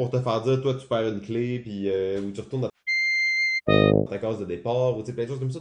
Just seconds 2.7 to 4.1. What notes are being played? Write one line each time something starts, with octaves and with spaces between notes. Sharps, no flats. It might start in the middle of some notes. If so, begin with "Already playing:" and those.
C7
G#1 D#5